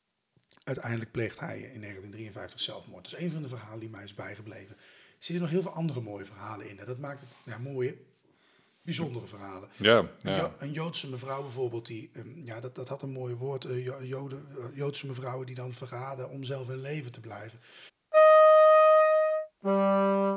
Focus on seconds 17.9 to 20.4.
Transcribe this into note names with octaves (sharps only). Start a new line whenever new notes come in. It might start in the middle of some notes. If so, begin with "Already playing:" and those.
D#5
G3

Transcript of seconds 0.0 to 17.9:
Uiteindelijk pleegt hij in 1953 zelfmoord. Dat is een van de verhalen die mij is bijgebleven. Er zitten nog heel veel andere mooie verhalen in. Dat maakt het ja, mooie, bijzondere verhalen. Ja, Een, ja. Een Joodse mevrouw bijvoorbeeld, die, ehm, ja, dat, dat had een mooi woord. eh, Jo- Joden, eh, Joodse mevrouwen die dan verraden om zelf in leven te blijven.